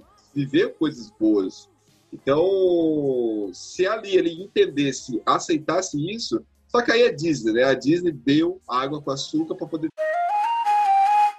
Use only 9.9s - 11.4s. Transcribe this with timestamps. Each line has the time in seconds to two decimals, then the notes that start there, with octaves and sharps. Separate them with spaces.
9.98 D#5
10.14 F5
10.29 G#5
10.44 A#5
10.65 G#5
10.86 G5
11.07 G#5